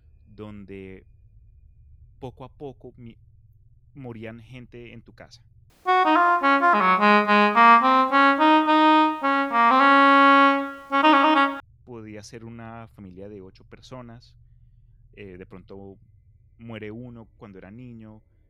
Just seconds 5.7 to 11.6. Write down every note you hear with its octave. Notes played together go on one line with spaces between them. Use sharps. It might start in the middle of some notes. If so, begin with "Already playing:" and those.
F#4
D#4
F4
C#4
F4
G#3
F#3
G#3
G#3
A#3
C4
C#4
D#4
D#4
C#4
A#3
C4
C#4
C#4
D#4
C#4
D#4
C#4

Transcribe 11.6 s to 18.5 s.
Podía ser una familia de ocho personas, eh, de pronto muere uno cuando era niño,